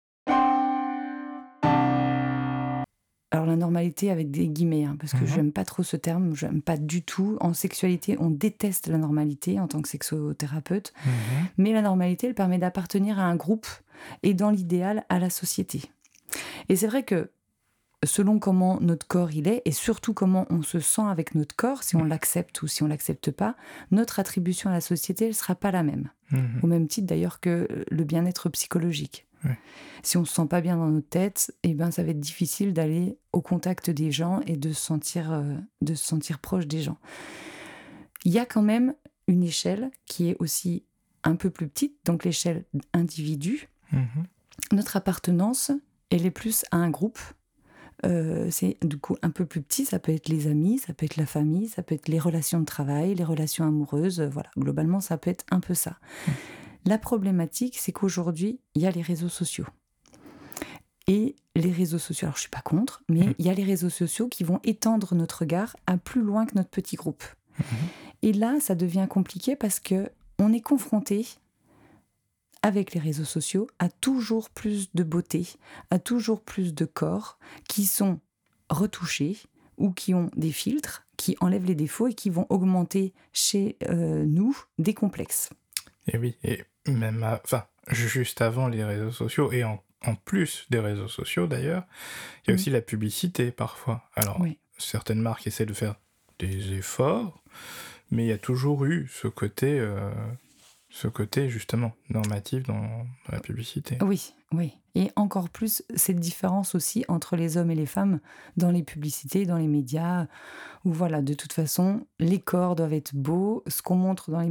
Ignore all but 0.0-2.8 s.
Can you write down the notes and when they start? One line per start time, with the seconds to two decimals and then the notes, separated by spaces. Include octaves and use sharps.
0.27 C4 D4 F#5 G5 C6
1.63 C2 C3 D4 A5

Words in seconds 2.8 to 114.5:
Alors, la normalité avec des guillemets, hein, parce que Mhm. je n'aime pas trop ce terme, je n'aime pas du tout. En sexualité, on déteste la normalité en tant que sexothérapeute, Mhm. mais la normalité, elle permet d'appartenir à un groupe et, dans l'idéal, à la société. Et c'est vrai que selon comment notre corps il est, et surtout comment on se sent avec notre corps, si on l'accepte ou si on l'accepte pas, notre attribution à la société, elle sera pas la même Mhm. au même titre d'ailleurs que le bien-être psychologique. Ouais. Si on se sent pas bien dans notre tête, eh ben ça va être difficile d'aller au contact des gens et de se sentir euh, de se sentir proche des gens. Il y a quand même une échelle qui est aussi un peu plus petite, donc l'échelle individu. Mhm. Notre appartenance, elle est plus à un groupe. Euh, c'est du coup un peu plus petit, ça peut être les amis, ça peut être la famille, ça peut être les relations de travail, les relations amoureuses, euh, voilà. Globalement, ça peut être un peu ça. La problématique, c'est qu'aujourd'hui, il y a les réseaux sociaux. Et les réseaux sociaux, alors je suis pas contre, mais il y a les réseaux sociaux qui vont étendre notre regard à plus loin que notre petit groupe. Et là, ça devient compliqué parce que on est confronté avec les réseaux sociaux à toujours plus de beauté, à toujours plus de corps qui sont retouchés ou qui ont des filtres qui enlèvent les défauts et qui vont augmenter chez euh, nous des complexes. Et oui, et même, à- enfin, juste avant les réseaux sociaux et en, en plus des réseaux sociaux d'ailleurs, il y a aussi la publicité parfois. Alors, Oui. certaines marques essaient de faire des efforts, mais il y a toujours eu ce côté, euh, ce côté justement normatif dans, la publicité. Oui, oui. Et encore plus cette différence aussi entre les hommes et les femmes dans les publicités, dans les médias, où voilà, de toute façon, les corps doivent être beaux, ce qu'on montre dans les